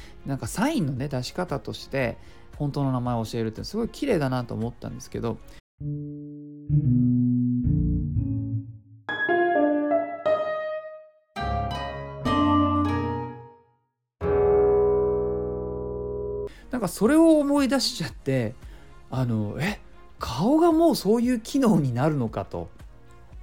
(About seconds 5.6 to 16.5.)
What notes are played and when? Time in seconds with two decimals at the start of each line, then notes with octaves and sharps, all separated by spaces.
5.81 D3
6.69 D3 D#3
6.84 B2
7.64 A#1 F2 A#2 D3
8.15 A2 C4 C#4
9.09 G#6
9.29 F4
9.55 D4
9.91 E5
10.26 D#5
11.36 C#2 G#2 G4 F5 G5
11.71 C#3 D#5 B5
12.25 F#2 A#3 C4 D4 D5 D#5 C6
12.85 B2 G#4 A#4
14.21 B1 E2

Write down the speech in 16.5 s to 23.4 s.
なんかそれを思い出しちゃってあのえ顔がもうそういう機能になるのかと